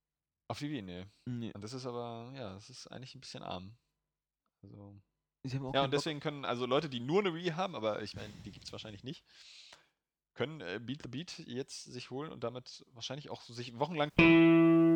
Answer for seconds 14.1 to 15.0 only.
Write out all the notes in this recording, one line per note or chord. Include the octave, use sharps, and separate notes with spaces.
E3